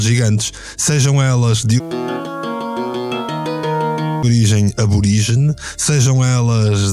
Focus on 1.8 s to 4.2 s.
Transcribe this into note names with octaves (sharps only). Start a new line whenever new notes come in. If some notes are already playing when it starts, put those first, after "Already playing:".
Already playing: E3
B2
C#4
C#4
A#3
A#3
B2
B2
A#3 E5
D#3 D#5
D#4 B4
D#3 A#4
A#3
D#3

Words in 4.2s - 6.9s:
origem aborígene, sejam elas